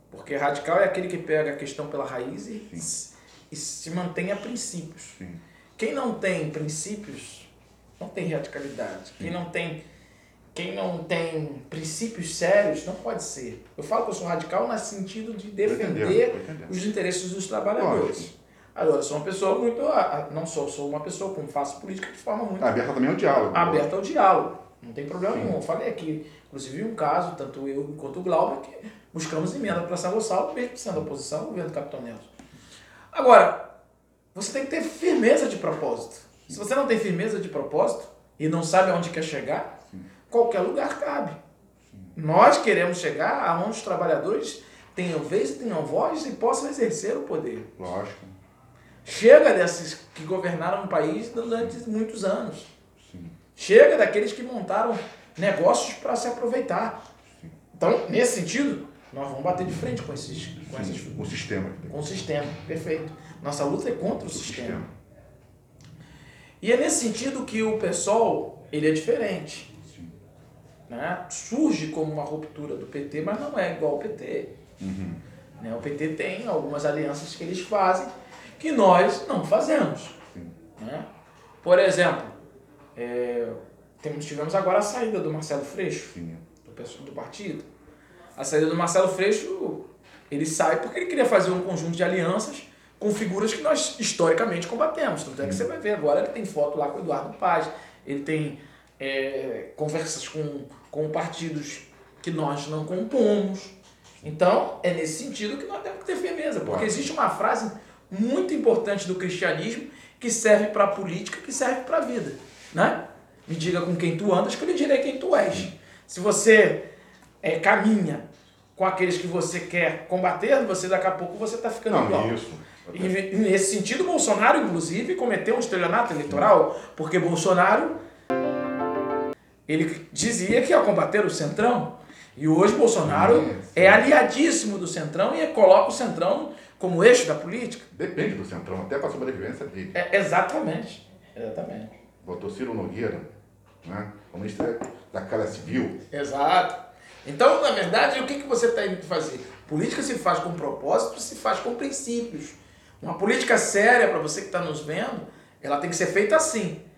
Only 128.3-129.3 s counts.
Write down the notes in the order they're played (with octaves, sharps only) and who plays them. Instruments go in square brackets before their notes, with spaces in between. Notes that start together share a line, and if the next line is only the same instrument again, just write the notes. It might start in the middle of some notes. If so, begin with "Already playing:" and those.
Already playing: [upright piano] C4 F4 G4 C5
D4
C4
F4 A4
D4 G4
F4 A4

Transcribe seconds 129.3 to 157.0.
ele dizia que ia combater o Centrão. E hoje Bolsonaro é aliadíssimo do Centrão e coloca o Centrão como eixo da política. Depende do Centrão, até para a sobrevivência dele. É, exatamente. Exatamente. Votou Ciro Nogueira né? o ministro da Casa Civil. Exato. Então, na verdade, o que, que você está indo fazer? Política se faz com propósito, se faz com princípios. Uma política séria, para você que está nos vendo, ela tem que ser feita assim.